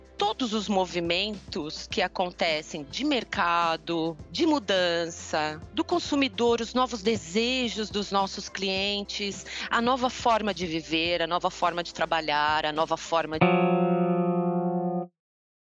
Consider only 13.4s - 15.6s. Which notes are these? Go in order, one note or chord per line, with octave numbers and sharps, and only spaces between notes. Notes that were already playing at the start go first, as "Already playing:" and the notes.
F3 F#3